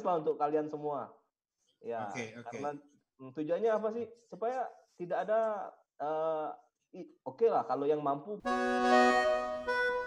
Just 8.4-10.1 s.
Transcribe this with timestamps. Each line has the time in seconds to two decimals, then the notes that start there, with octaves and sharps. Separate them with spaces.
8.45 B3 F#4 C#5
8.84 C#5
8.92 D#5
9.67 B4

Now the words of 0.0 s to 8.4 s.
lah untuk kalian semua. Ya, Oke, oke. karena mm, tujuannya apa sih? Supaya tidak ada eh, i- oke lah kalau yang mampu